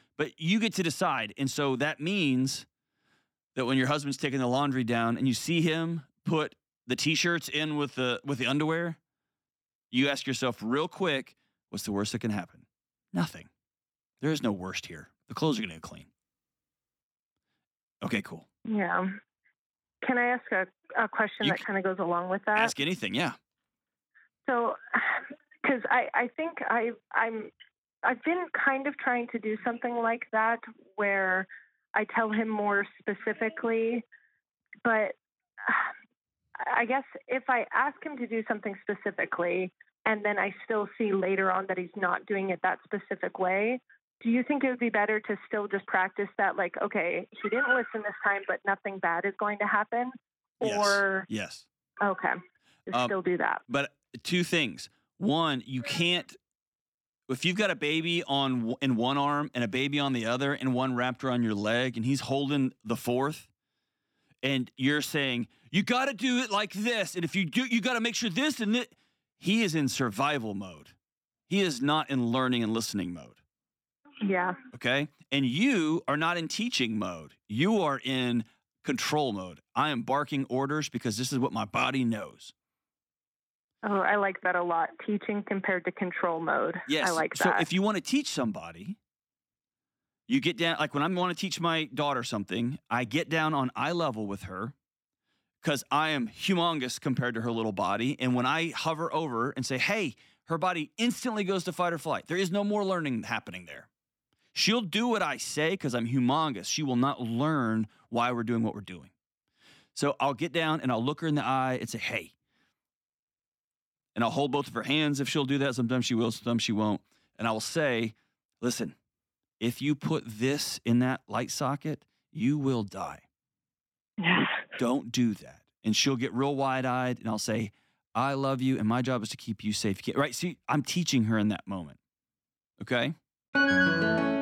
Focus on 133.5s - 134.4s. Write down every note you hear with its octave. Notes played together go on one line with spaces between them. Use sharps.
C#4 F#6
F#2 G#6
F#6
E3
A3
C#4